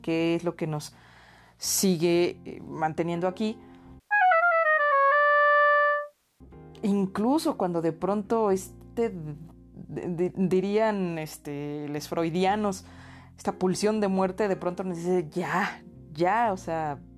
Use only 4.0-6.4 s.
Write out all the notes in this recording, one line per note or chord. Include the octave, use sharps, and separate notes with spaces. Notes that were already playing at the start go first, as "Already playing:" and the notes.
G#5
F#5
E5
F5
E5
D#5
D5
C#5
D5